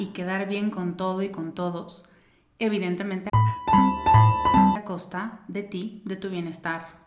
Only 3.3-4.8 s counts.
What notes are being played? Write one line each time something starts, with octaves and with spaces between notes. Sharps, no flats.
A2 B5
A5
G3 C4 B5
A5
A2 B5
B5
G3 C4 A5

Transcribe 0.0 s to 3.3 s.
y quedar bien con todo y con todos, evidentemente